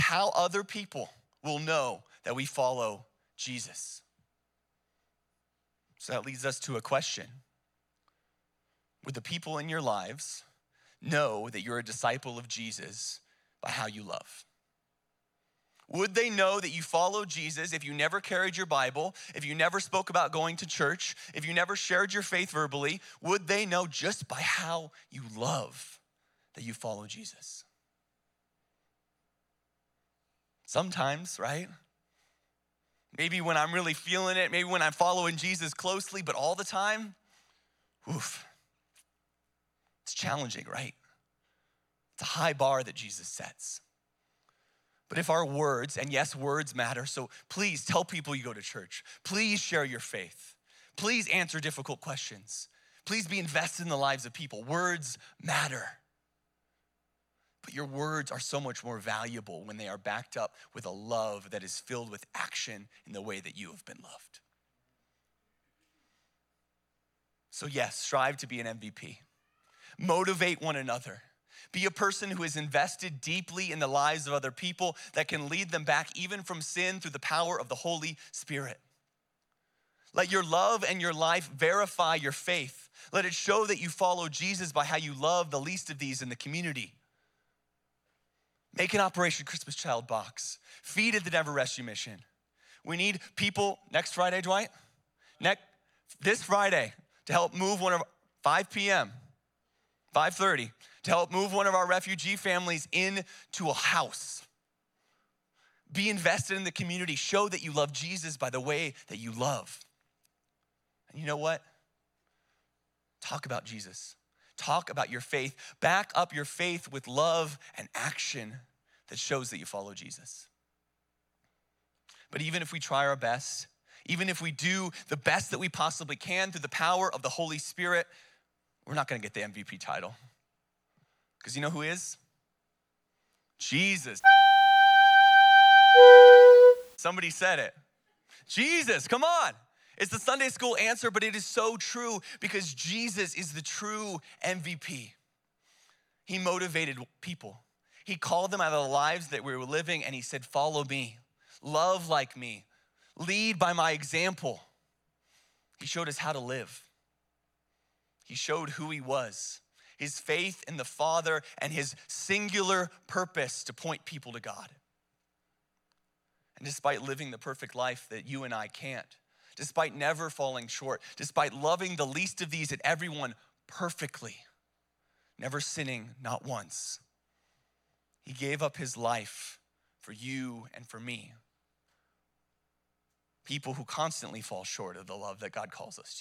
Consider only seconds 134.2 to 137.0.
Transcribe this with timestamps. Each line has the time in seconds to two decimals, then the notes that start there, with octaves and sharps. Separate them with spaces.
134.26 G5
135.95 B4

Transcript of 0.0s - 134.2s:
how other people will know that we follow Jesus. So that leads us to a question. Would the people in your lives know that you're a disciple of Jesus by how you love? Would they know that you follow Jesus if you never carried your Bible, if you never spoke about going to church, if you never shared your faith verbally? Would they know just by how you love that you follow Jesus? Sometimes, right? Maybe when I'm really feeling it, maybe when I'm following Jesus closely, but all the time, oof, it's challenging, right? It's a high bar that Jesus sets. But if our words, and yes, words matter, so please tell people you go to church. Please share your faith. Please answer difficult questions. Please be invested in the lives of people. Words matter. Your words are so much more valuable when they are backed up with a love that is filled with action in the way that you have been loved. So, yes, strive to be an MVP. Motivate one another. Be a person who is invested deeply in the lives of other people that can lead them back even from sin through the power of the Holy Spirit. Let your love and your life verify your faith. Let it show that you follow Jesus by how you love the least of these in the community. Make an Operation Christmas Child box. Feed at the Denver Rescue Mission. We need people next Friday, Dwight. Next this Friday to help move one of 5 p.m. 5:30 to help move one of our refugee families into a house. Be invested in the community. Show that you love Jesus by the way that you love. And you know what? Talk about Jesus. Talk about your faith. Back up your faith with love and action that shows that you follow Jesus. But even if we try our best, even if we do the best that we possibly can through the power of the Holy Spirit, we're not gonna get the MVP title. Because you know who is? Jesus.